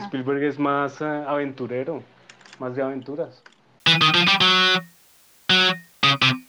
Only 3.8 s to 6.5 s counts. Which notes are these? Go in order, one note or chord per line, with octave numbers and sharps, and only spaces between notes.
E3
D#3
F3
G3
F#3
F#3
C#3
C3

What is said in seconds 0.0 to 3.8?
Spielberg es más eh, aventurero, más de aventuras.